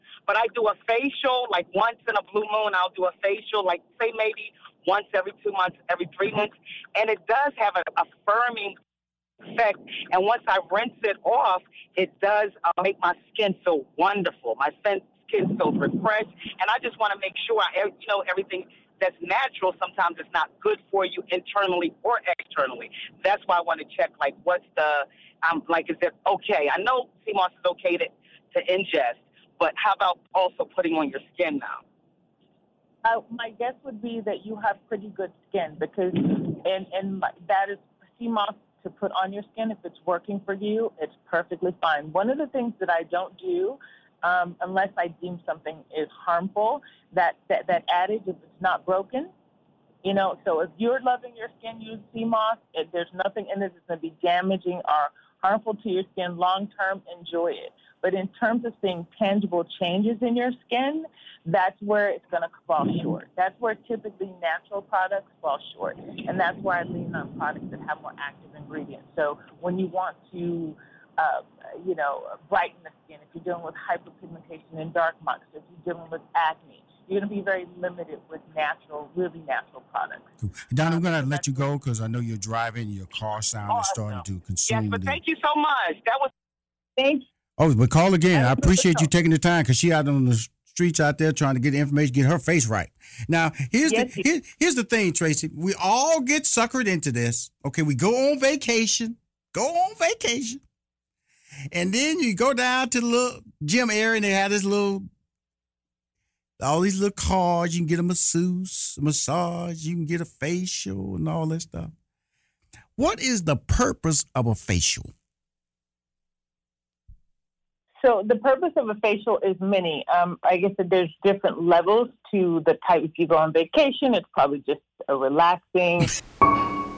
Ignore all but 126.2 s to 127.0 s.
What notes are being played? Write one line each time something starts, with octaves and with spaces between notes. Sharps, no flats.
C#6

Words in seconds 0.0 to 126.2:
but I do a facial like once in a blue moon. I'll do a facial like say maybe once every two months, every three months, and it does have a affirming effect. And once I rinse it off, it does uh, make my skin feel wonderful. My skin skin feels refreshed, and I just want to make sure I, you know, everything that's natural sometimes it's not good for you internally or externally. That's why I want to check like what's the I'm like is it okay? I know sea moss is okay to, to ingest, but how about also putting on your skin now? Uh, my guess would be that you have pretty good skin because, and and that is sea moss to put on your skin. If it's working for you, it's perfectly fine. One of the things that I don't do um, unless I deem something is harmful. That, that, that adage, if it's not broken, you know, so if you're loving your skin, use moss. If there's nothing in it that's going to be damaging or harmful to your skin long term, enjoy it. But in terms of seeing tangible changes in your skin, that's where it's going to fall short. That's where typically natural products fall short. And that's why I lean on products that have more active ingredients. So when you want to uh, you know, brighten the skin, if you're dealing with hyperpigmentation and dark marks, if you're dealing with acne, you're going to be very limited with natural, really natural products. Cool. Don, I'm going to let you go because I know you're driving. Your car sound awesome. is starting to consume. Yes, but thank you so much. That was thanks. Oh, but call again. I appreciate you taking the time because she out on the streets out there trying to get information, get her face right. Now, here's yes, the here, here's the thing, Tracy. We all get suckered into this. Okay, we go on vacation, go on vacation and then you go down to the little gym area and they have this little, all these little cards. You can get a masseuse, a massage, you can get a facial and all that stuff. What is the purpose of a facial? So the purpose of a facial is many. Um, I guess that there's different levels to the type. If you go on vacation, it's probably just a relaxing,